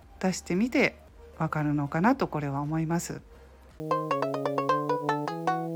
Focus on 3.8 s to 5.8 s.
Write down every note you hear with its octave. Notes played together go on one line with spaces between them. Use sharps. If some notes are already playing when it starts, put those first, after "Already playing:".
Already playing: D#3
C5
C#3 C#5
E5
D#5
D5
C#5
D3 C5
B4
D3
A4
E3 G#4
F#4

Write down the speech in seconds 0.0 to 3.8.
出してみてわかるのかなとこれは思います。